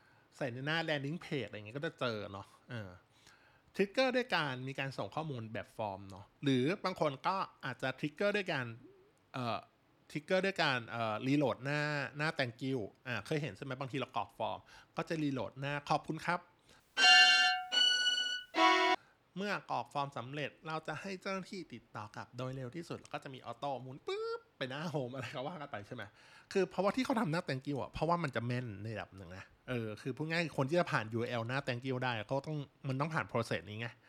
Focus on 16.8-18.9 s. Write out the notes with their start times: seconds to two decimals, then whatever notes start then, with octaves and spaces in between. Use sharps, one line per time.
16.99 F#5 F6 G6 A6
17.73 F#6
18.55 E4 F#4 F5 C#6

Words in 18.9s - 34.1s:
เมื่อกรอกฟอร์มสำเร็จเราจะให้เจ้าหน้าที่ติดต่อกลับโดยเร็วที่สุดแล้วก็จะมี auto หมุนปุ๊ หน้าโฮมอะไรก็ว่ากันไปใช่ไหม คือเพราะว่าที่เขาทำหน้า thank you อะเพราะว่ามันจะแม่นในระดับหนึ่งนะเออคือพูดง่ายคนที่จะผ่าน URL หน้า thank you ได้เขาต้องมันต้องผ่าน process นี้ไง